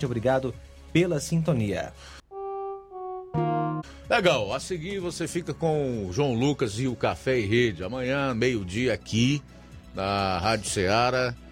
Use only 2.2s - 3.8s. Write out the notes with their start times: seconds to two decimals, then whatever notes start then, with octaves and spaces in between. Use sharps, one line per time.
2.32 G4
2.91 F#4
3.34 D#3 A#3 F4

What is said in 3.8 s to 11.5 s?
Legal, a seguir você fica com o João Lucas e o Café e Rede. Amanhã, meio-dia, aqui na Rádio Ceará,